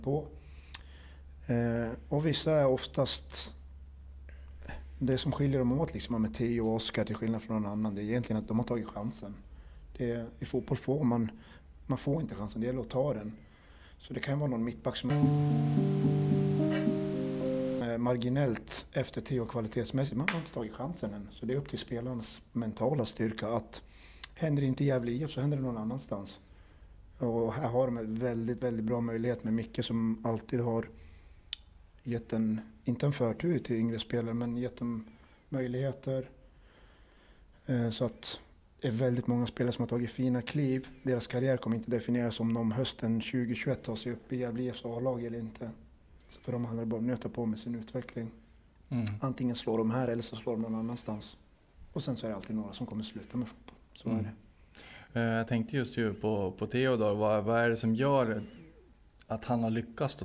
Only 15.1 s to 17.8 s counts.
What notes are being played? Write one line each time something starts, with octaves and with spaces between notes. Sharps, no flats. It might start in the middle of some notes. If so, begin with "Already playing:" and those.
Already playing: D3
D3
A#3
G3
D3
G3
D#4
G3
C4
C4